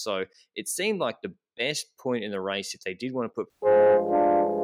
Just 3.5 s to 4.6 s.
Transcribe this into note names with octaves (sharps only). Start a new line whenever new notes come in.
G2 F3 G#3 G#4 C5
D4 F4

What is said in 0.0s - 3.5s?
So it seemed like the best point in the race if they did want to put